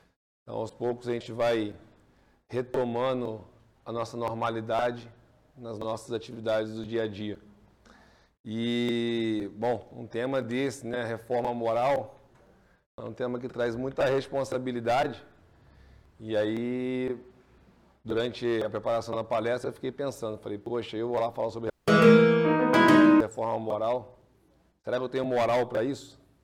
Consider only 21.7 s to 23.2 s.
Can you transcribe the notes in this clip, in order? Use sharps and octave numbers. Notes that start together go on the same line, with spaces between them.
E3 G#3
A#3
D#4
B3
G#3 E4
G#3 D#4